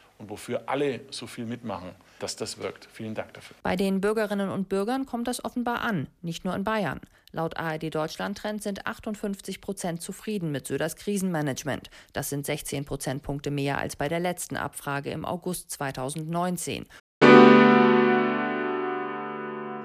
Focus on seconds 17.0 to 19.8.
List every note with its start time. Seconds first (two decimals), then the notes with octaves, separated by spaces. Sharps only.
17.21 D3 A3 B3 D4 F#4 G4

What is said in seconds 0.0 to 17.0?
und wofür alle so viel mitmachen, dass das wirkt. Vielen Dank dafür. Bei den Bürgerinnen und Bürgern kommt das offenbar an, nicht nur in Bayern. Laut ARD Deutschland Trend sind 58 Prozent zufrieden mit Söders Krisenmanagement. Das sind 16 Prozentpunkte mehr als bei der letzten Abfrage im August 2019.